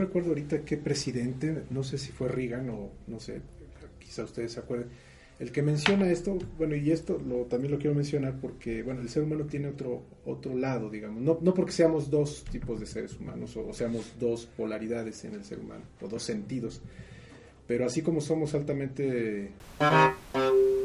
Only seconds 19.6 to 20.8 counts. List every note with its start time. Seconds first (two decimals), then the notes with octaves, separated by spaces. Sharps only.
19.80 D3
19.90 C3 D#3
20.34 C3